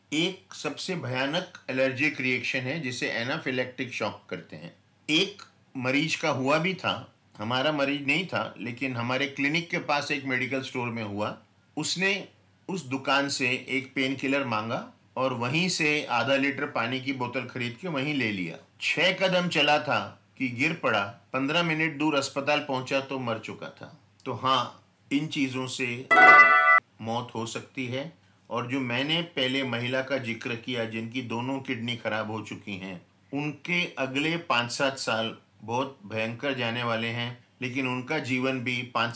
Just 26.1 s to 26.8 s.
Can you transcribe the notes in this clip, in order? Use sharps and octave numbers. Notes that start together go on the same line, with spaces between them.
E5
F#5
E5
D5